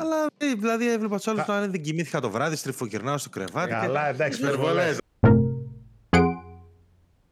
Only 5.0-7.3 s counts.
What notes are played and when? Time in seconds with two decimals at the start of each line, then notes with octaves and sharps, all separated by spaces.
5.23 G1 A2 C3 A3 A#4
6.13 F2 G#4 F#5 C6 D7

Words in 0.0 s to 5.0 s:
Αλλά ε, δηλαδή έβλεπα του άλλου Κα- να δεν κοιμήθηκα το βράδυ, στριφογυρνάω στο κρεβάτι. και- Καλά, εντάξει, Υπερβολές, υπερβολές.